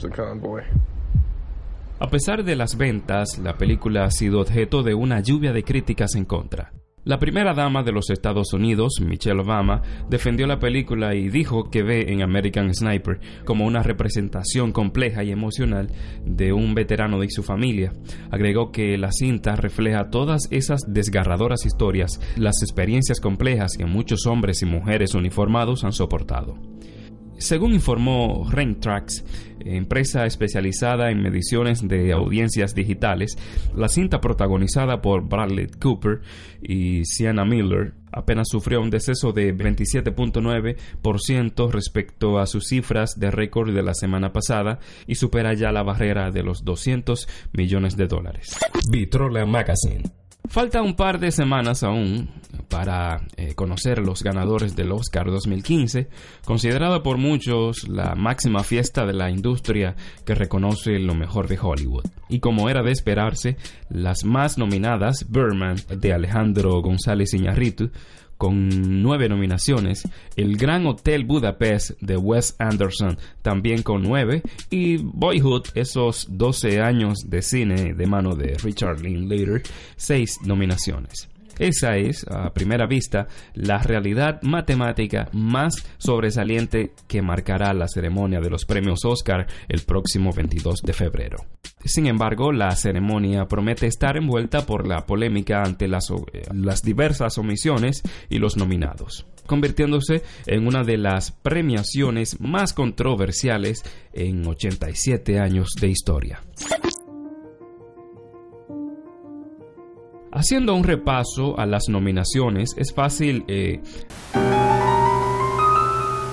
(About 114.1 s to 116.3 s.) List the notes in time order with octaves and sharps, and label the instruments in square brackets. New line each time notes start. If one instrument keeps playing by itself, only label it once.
[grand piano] C2 B2 G3 G5
G#5
A5
B5
A#5
B5
B5
C6
D#6
E6
D#6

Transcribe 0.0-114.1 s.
the convoy. A pesar de las ventas, la película ha sido objeto de una lluvia de críticas en contra. La primera dama de los Estados Unidos, Michelle Obama, defendió la película y dijo que ve en American Sniper como una representación compleja y emocional de un veterano y su familia. Agregó que la cinta refleja todas esas desgarradoras historias, las experiencias complejas que muchos hombres y mujeres uniformados han soportado. Según informó Raintracks, empresa especializada en mediciones de audiencias digitales, la cinta protagonizada por Bradley Cooper y Sienna Miller apenas sufrió un deceso de 27.9% respecto a sus cifras de récord de la semana pasada y supera ya la barrera de los 200 millones de dólares. Vitrola Magazine. Falta un par de semanas aún para eh, conocer los ganadores del Oscar 2015, considerada por muchos la máxima fiesta de la industria que reconoce lo mejor de Hollywood. Y como era de esperarse, las más nominadas, Birdman de Alejandro González Iñárritu, con nueve nominaciones, El Gran Hotel Budapest de Wes Anderson también con nueve y Boyhood, esos 12 años de cine de mano de Richard Linklater, seis nominaciones. Esa es, a primera vista, la realidad matemática más sobresaliente que marcará la ceremonia de los premios Oscar el próximo 22 de febrero. Sin embargo, la ceremonia promete estar envuelta por la polémica ante las, eh, las diversas omisiones y los nominados convirtiéndose en una de las premiaciones más controversiales en 87 años de historia. Haciendo un repaso a las nominaciones, es fácil eh,